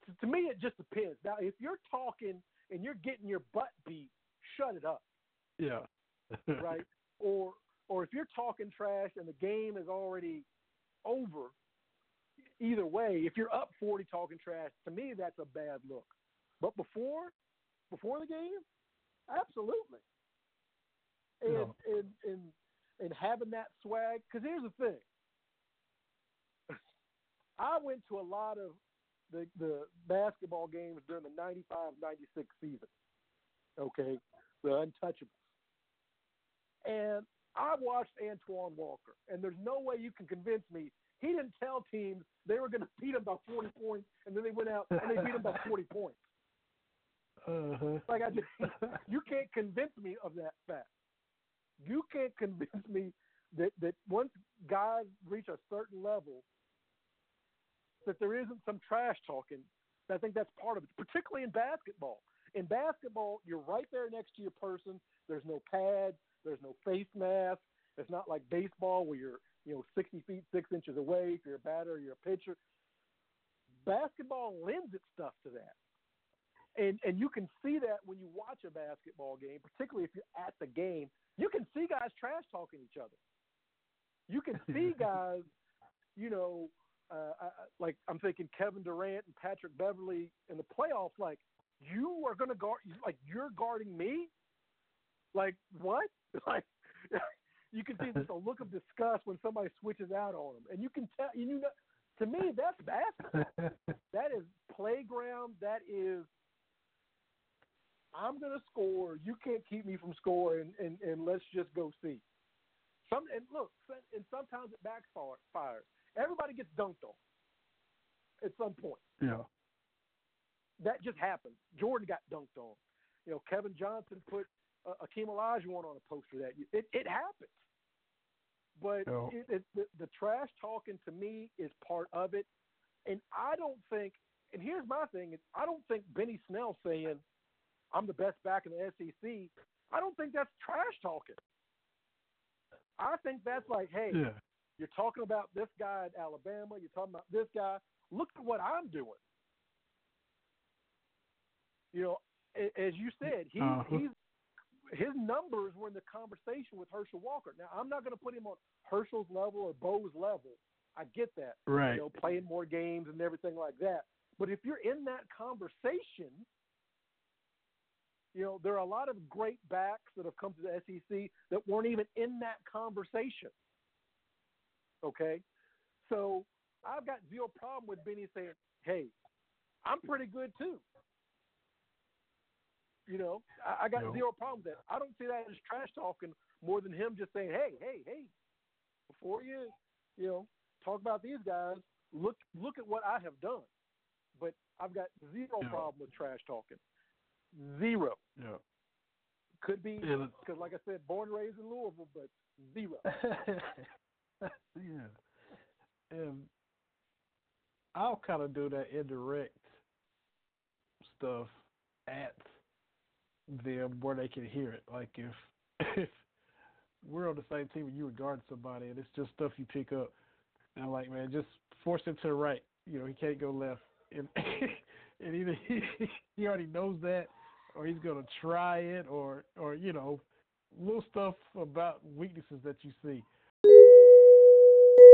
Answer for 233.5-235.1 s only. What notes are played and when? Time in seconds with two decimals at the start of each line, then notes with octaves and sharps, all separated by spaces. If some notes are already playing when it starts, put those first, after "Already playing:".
233.64 G#4
233.69 B4
234.98 B4